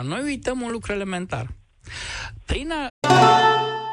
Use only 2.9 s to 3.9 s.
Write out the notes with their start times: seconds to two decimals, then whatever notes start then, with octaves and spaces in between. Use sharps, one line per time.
3.04 D4
3.10 F#4
3.16 A#3
3.22 A4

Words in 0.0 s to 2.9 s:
Noi uităm un lucru elementar. Prin